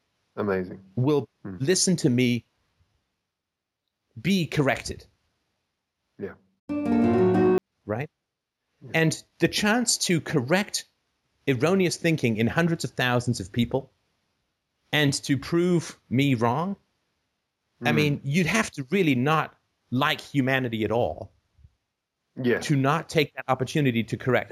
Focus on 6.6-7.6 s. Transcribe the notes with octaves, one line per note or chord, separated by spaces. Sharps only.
D4
A#3
A4
A2 F4
F#3 F#4
D#4 F#4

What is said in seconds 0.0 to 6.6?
Amazing. will hmm. listen to me be corrected. Yeah.